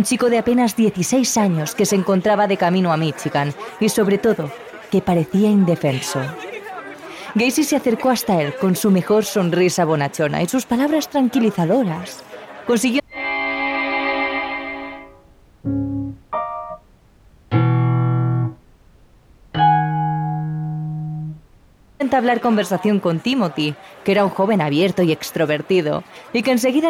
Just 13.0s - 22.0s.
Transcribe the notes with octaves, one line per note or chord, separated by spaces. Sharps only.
C#4 E4 G4 D#5 C7
C#2 G#2 C#4
D#5 F5 A#5 D6
B2 E3
D#3 F#5 G#5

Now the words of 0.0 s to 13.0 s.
chico de apenas 16 años que se encontraba de camino a Michigan y sobre todo que parecía indefenso. Gacy se acercó hasta él con su mejor sonrisa bonachona y sus palabras tranquilizadoras. Consiguió